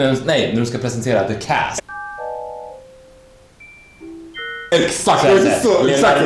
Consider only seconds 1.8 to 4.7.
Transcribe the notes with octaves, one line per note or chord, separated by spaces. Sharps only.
G#5 D6 G6
B4 D5 D#5 F#5 G#5 A5
C5
D7
E4 G4
A#4 E6 F#6 A#6 C7 G7